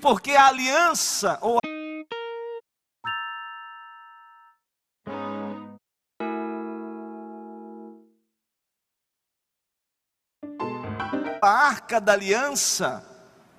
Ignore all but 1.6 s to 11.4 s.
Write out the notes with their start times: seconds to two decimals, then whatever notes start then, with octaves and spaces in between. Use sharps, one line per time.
1.64 D#4
2.12 A#4
3.04 A#5 E6 G6 A6 F7
5.07 G#2 G#3 B3 C#4 D#4
6.20 A3 E4 F#4 A#4 G#5 E6
10.43 D4
10.60 B2 G#3 G#4 A4 A5 C6
10.83 G#1 D2
11.00 G5 B5 C#6 E6 F#6 G6
11.12 G3 C4 D4 D#4
11.24 A#4 D#5 E5 G5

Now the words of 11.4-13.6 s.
a arca da aliança,